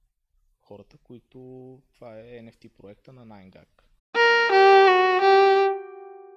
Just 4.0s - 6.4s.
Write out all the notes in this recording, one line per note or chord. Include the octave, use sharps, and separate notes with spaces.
A#4
G4
F#4
G4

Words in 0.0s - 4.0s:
Хората, които... Това е NFT проекта на 9gag.